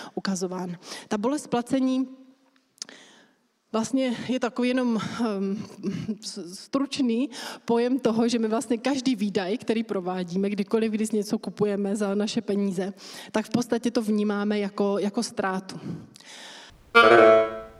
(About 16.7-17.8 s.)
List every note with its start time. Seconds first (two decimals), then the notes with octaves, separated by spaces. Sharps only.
16.95 A#3
17.02 A2
17.10 A#2
17.17 A2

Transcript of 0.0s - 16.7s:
ukazován. Ta bolest placení vlastně je takový jenom um, stručný pojem toho, že my vlastně každý výdaj, který provádíme, kdykoliv, když něco kupujeme za naše peníze, tak v podstatě to vnímáme jako, jako ztrátu.